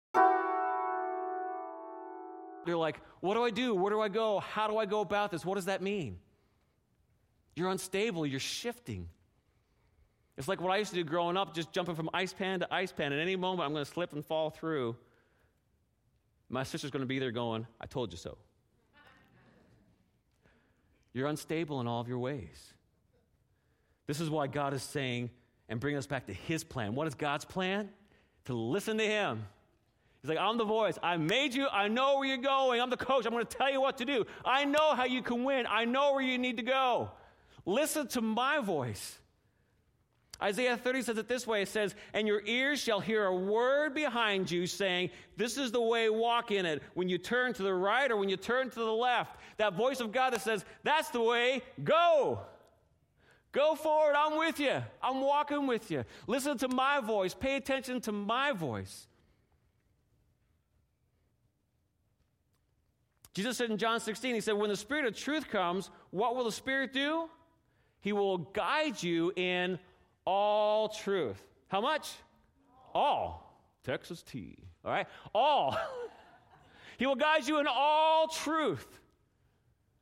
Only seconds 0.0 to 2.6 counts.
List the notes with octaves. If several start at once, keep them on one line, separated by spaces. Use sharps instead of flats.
E4 F#4 G4 A4